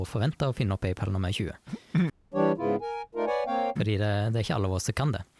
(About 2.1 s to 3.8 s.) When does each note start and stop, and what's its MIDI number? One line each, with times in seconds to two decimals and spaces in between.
2.34 2.52 52
2.34 2.52 55
2.34 2.52 62
2.34 2.52 67
2.34 2.52 73
2.58 2.76 44
2.58 2.76 49
2.58 2.76 59
2.58 2.76 64
2.58 2.76 65
2.81 3.02 70
2.81 3.02 80
3.15 3.25 57
3.15 3.25 62
3.15 3.25 63
3.15 3.25 65
3.15 3.25 70
3.27 3.44 71
3.27 3.44 73
3.27 3.44 74
3.27 3.44 78
3.27 3.44 80
3.47 3.70 58
3.47 3.70 60
3.47 3.70 73
3.47 3.70 77
3.47 3.70 79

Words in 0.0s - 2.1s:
forvente å finne opp PayPal når vi er 20.